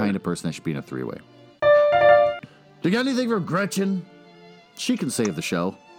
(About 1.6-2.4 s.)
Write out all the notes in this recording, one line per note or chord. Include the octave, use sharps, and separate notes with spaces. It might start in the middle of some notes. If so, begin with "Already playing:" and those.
D5
F5
D5
F5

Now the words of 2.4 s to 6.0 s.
Do you got anything for Gretchen? She can save the show.